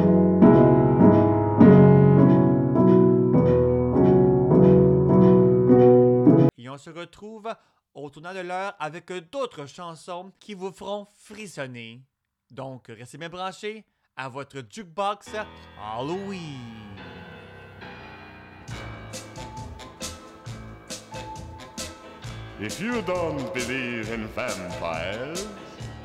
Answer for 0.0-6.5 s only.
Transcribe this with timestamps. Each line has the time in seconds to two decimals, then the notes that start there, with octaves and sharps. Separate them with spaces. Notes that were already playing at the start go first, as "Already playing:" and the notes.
Already playing: F#2 E3 G#3
0.42 C#2 B2 G#3 E4
0.99 G#2 G#3 E4
1.58 F#2 C#3 G#3
2.17 B2 F#3 C#4 E4
2.75 B2 F#3 E4
3.33 E2 B2 B3
3.93 C#2 B2 F#3 C#4 F#4
4.50 E2 C#3 F#3 B3 E4
5.09 B2 F#3 B3 E4
5.67 B2 B3 F#4
6.26 C#3 E3 B3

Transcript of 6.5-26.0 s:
Et on se retrouve au tournant de l'heure avec euh, d'autres chansons qui vous feront frissonner. Donc, restez bien branchés à votre jukebox Halloween. If you don't believe in vampires,